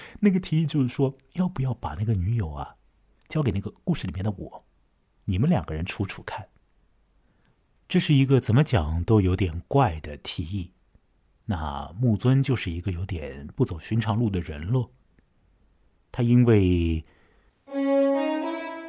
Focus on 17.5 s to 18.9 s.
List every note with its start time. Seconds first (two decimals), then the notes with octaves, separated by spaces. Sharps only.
17.72 C#4
18.15 D#4
18.44 E4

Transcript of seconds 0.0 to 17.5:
那个提议就是说，要不要把那个女友啊交给那个故事里面的我，你们两个人处处看。这是一个怎么讲都有点怪的提议。那木尊就是一个有点不走寻常路的人喽。他因为。